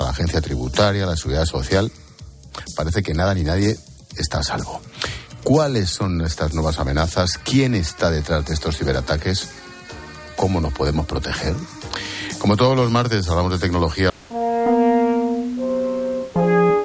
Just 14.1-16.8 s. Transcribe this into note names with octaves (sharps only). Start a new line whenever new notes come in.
A#3
B3
C3 F#3 C5
E2 F3 D4 G#4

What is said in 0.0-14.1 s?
la agencia tributaria, a la seguridad social. Parece que nada ni nadie está a salvo. ¿Cuáles son estas nuevas amenazas? ¿Quién está detrás de estos ciberataques? Cómo nos podemos proteger. Como todos los martes hablamos de tecnología,